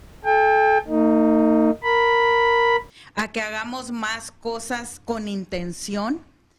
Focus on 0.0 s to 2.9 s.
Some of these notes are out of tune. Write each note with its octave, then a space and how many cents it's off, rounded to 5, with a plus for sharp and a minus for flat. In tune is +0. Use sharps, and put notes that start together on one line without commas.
A4 -25 G5 +30
A#3 -45 D#4 +0
A#4 +0 B5 +0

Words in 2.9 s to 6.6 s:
a que hagamos más cosas con intención